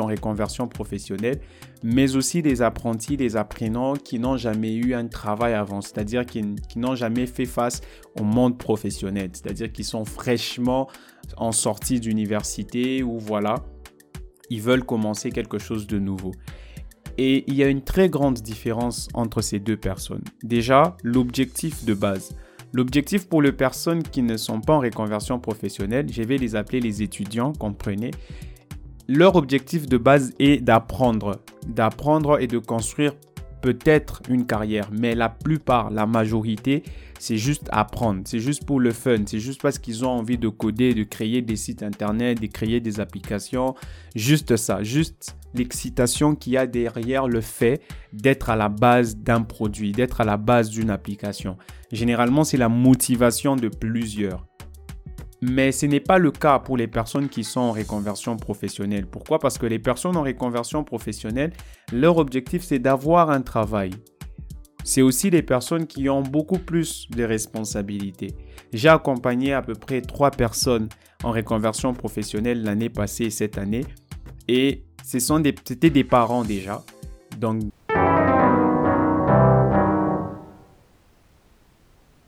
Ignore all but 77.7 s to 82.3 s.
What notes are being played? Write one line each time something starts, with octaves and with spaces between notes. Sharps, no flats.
A4
F#2 E3 G4
E4
D#4
C4
G2 D#3 F#3 B3
F#2 D#3 F#3
C2 C3 E3 G3
G2 D#3 F#3